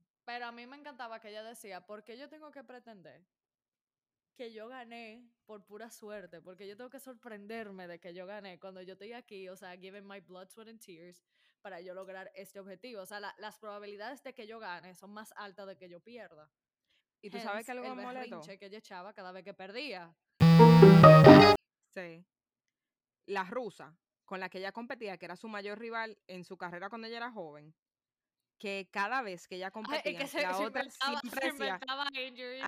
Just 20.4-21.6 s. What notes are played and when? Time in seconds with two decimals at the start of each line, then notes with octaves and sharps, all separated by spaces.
20.42 E3
20.59 A#3
20.82 G3
21.03 D#3 C#5 D#5 D#6
21.24 G2 D3 B3 G4 D#5
21.39 G#4 G#5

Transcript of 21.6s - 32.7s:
Sí. La rusa, con la que ella competía, que era su mayor rival en su carrera cuando ella era joven, que cada vez que ella Ay, competía, es que se, la se otra siempre.